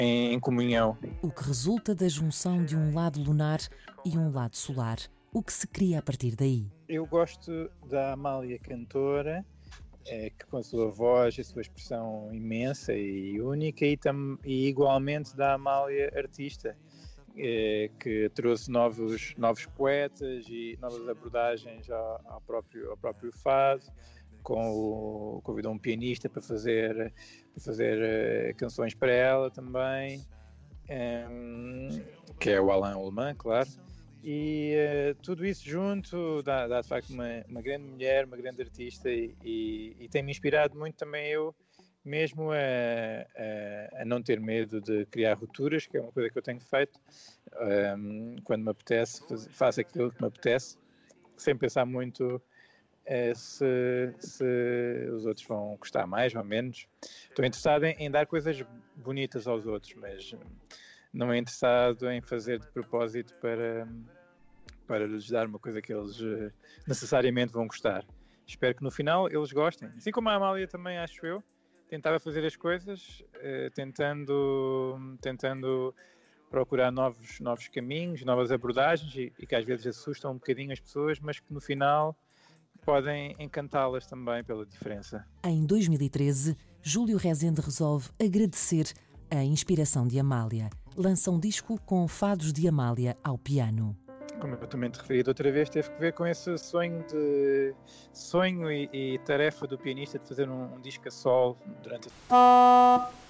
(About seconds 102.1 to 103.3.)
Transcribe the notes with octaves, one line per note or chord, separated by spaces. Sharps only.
B3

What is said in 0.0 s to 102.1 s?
em comunhão. O que resulta da junção de um lado lunar e um lado solar. O que se cria a partir daí? Eu gosto da Amália cantora, é, que com a sua voz e a sua expressão imensa e única, e, tam, e igualmente da Amália artista, é, que trouxe novos, novos poetas e novas abordagens ao, ao próprio, ao próprio fado com o, convidou um pianista para fazer, para fazer uh, canções para ela também, um, ehm, que é o Alain Alemã, claro. E uh, tudo isso junto dá, dá de facto uma, uma, grande mulher, uma grande artista e, e, e tem-me inspirado muito também eu mesmo a, a, a, não ter medo de criar rupturas, que é uma coisa que eu tenho feito. Um, ehm, quando me apetece, faço aquilo que me apetece, sem pensar muito é se, se os outros vão gostar mais ou menos. Estou interessado em, em, dar coisas bonitas aos outros, mas não é interessado em fazer de propósito para, para lhes dar uma coisa que eles eh, necessariamente vão gostar. Espero que no final eles gostem. Assim como a Amália também, acho eu, tentava fazer as coisas eh, tentando, tentando procurar novos, novos caminhos, novas abordagens e, e que às vezes assustam um bocadinho as pessoas, mas que no final podem encantá-las também pela diferença. Em 2013, Júlio Rezende resolve agradecer a inspiração de Amália. Lança um disco com fados de Amália ao piano. Como eu também te referi outra vez, teve que ver com esse sonho de sonho e, e tarefa do pianista de fazer um, um, disco a sol durante a